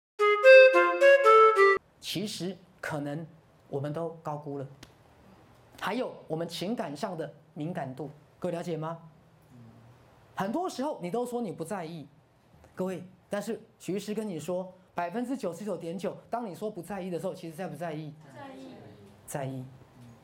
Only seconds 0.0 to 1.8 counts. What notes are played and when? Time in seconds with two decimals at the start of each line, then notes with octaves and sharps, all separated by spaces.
0.19 G#4
0.43 C5
0.73 F4
1.01 C#5
1.24 A4
1.56 G4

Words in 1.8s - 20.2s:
其实可能我们都高估了。还有我们情感上的敏感度，各位了解吗？很多时候你都说你不在意，各位，但是徐师跟你说，百分之九十九点九，当你说不在意的时候，其实在不在意？在意。在意。